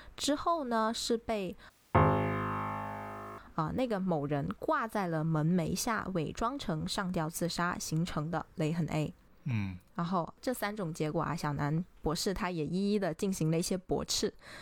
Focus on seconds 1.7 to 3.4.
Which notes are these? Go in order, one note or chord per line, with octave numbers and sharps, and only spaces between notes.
G#1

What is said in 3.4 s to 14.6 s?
啊、呃那个某人挂在了门楣下，伪装成上吊自杀形成的勒痕 A。嗯然后这三种结果啊，小南博士他也一一的进行了一些驳斥。